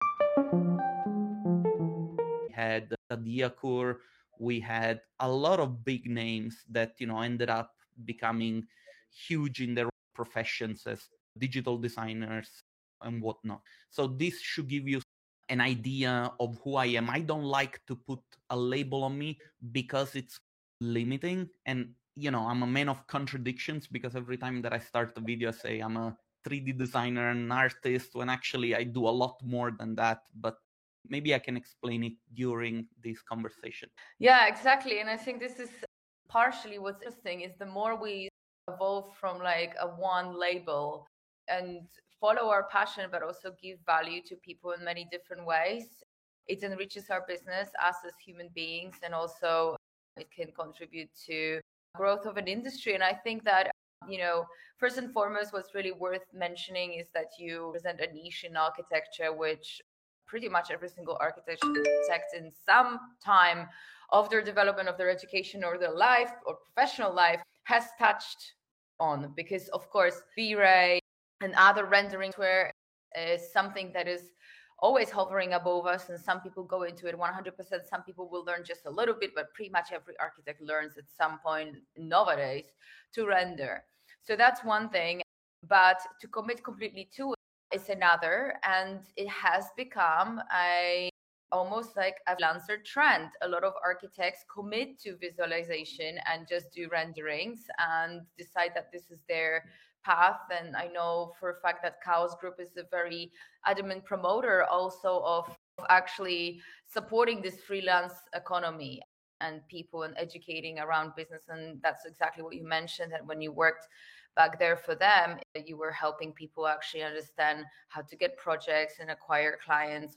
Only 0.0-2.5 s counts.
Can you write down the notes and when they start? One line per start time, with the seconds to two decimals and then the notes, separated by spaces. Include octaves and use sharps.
0.01 D6
0.20 D5
0.37 C#4
0.53 F3
0.79 G5
1.06 G#3
1.45 F3
1.65 A4
1.79 E3
2.19 A#4